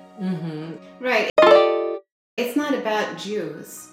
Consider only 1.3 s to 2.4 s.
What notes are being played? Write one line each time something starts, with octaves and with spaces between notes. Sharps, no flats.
F4 G4 A4 D5 D#5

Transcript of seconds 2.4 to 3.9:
It's not about Jews.